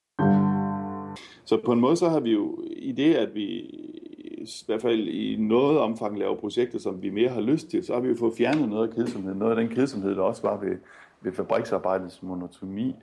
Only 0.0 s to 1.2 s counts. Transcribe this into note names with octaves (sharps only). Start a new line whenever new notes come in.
G2 D3 G3 G6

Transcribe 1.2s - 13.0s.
Så på en måde så har vi jo i det, at vi i hvert fald i noget omfang laver projekter, som vi mere har lyst til, så har vi jo fået fjernet noget af kedsomheden. Noget af den kedsomhed, der også var ved, ved fabriksarbejdets monotoni.